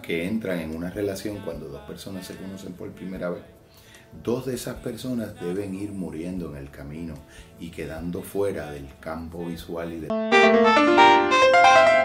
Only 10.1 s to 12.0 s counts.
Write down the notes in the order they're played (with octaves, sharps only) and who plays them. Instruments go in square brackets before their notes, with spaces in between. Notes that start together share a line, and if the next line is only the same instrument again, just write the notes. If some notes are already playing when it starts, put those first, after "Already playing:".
Already playing: [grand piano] A3
[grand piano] A#3 [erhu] G4
[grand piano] A3
A#3
[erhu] A4
[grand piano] D4
F4
[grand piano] G4 [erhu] A#4
[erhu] C5
[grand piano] C5
F5
[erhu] C5 [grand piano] G5
[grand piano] E5
E5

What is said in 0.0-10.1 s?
que entran en una relación cuando dos personas se conocen por primera vez, dos de esas personas deben ir muriendo en el camino y quedando fuera del campo visual y de